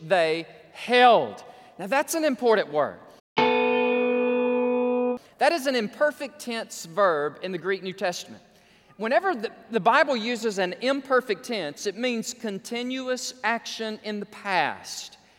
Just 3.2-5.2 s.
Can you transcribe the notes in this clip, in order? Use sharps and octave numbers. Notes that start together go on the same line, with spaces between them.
B3 A4